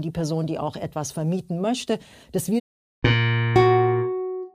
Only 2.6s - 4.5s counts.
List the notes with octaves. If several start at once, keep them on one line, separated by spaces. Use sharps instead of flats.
A#2
F#4